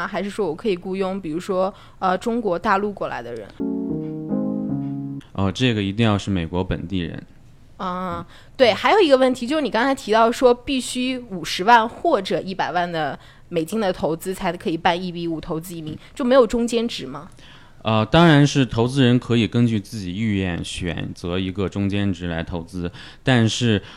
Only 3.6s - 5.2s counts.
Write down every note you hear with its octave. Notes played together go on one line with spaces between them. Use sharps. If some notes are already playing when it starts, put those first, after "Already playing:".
Already playing: F#3 A3 C#4
D#3
G#3 C4
C#3